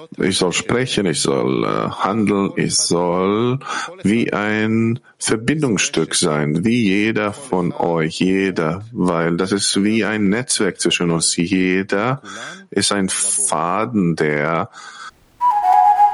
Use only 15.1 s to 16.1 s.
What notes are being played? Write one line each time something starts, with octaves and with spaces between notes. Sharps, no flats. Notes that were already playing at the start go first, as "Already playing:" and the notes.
B5
G#5
F#5
G#5
G#5
G#5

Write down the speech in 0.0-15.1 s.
ich soll sprechen, ich soll äh, handeln, ich soll wie ein Verbindungsstück sein, wie jeder von euch, jeder, weil das ist wie ein Netzwerk zwischen uns. Jeder ist ein Faden, der